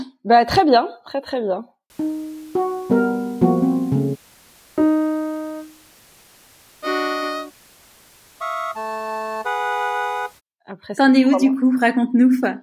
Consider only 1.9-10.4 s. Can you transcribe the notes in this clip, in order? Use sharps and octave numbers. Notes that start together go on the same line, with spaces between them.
D#4
F#4
G3 B3 A#4
F3 G3 A#3 B3 F#4
C4
C#3 A3
D#4
D4 F#4 D#5
E5 F5 C#6 D#6
A3 A5
G#4 B4 F#5